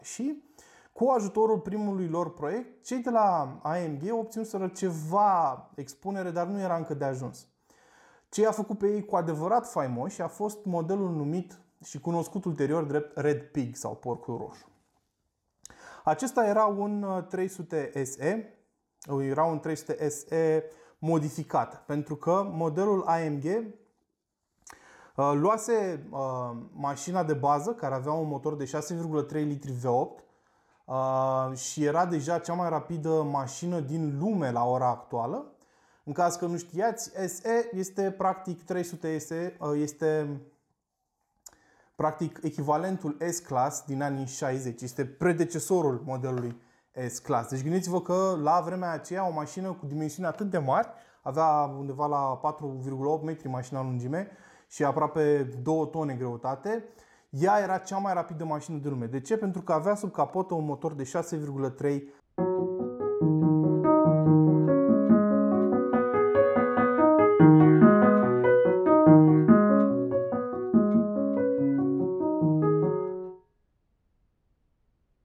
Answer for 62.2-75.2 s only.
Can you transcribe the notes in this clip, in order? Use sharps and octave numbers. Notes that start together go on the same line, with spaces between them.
F#3
F#3
B3
G#4
D#3
D#3
F#3
D#4
D#3
D#3
F#3
C#4
G#3
G#3
C#4
F#4
B3
B3
G#4
C#5
B3
B3
D#4
G#4
D#3
F#4
G#3
B3
B2
B4
F#3
D#4
D#3
F#4
G#3
C#4
B2
C#5
B3
F#4
G#3
G#3
C#4
B4
C#3
F#4
F#3
D#4
D#3
G#4
F#3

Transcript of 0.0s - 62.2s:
Și cu ajutorul primului lor proiect, cei de la AMG obținuseră ceva expunere, dar nu era încă de ajuns. Ce a făcut pe ei cu adevărat faimoși a fost modelul numit și cunoscut ulterior drept Red Pig sau porcul roșu. Acesta era un 300 uh, SE, era un 300 SE modificat, pentru că modelul AMG Uh, luase uh, mașina de bază care avea un motor de 6,3 litri V8 uh, și era deja cea mai rapidă mașină din lume la ora actuală. În caz că nu știați, SE este practic 300 SE, uh, este practic echivalentul S-Class din anii 60, este predecesorul modelului S-Class. Deci gândiți-vă că la vremea aceea o mașină cu dimensiuni atât de mari, avea undeva la 4,8 metri mașina lungime și aproape 2 tone greutate, ea era cea mai rapidă mașină de lume. De ce? Pentru că avea sub capotă un motor de 6,3